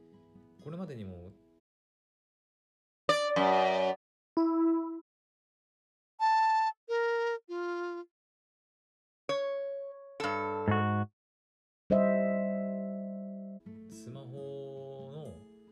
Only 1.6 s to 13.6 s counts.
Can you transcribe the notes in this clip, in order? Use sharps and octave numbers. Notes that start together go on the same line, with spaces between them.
D5
F#2
E4
A5
A#4
F4
C#5
G2 A4
G#2 F#4
G3 C5 D#5 E5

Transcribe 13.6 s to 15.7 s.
スマホの